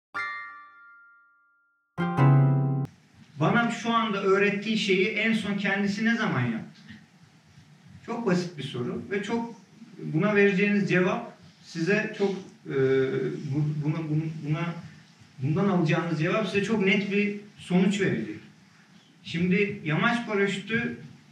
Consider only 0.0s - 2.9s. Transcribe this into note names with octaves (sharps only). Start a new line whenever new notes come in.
D6 F6 A6 A#6 C7
F3 F4 G4
C#3 B3 C4 E4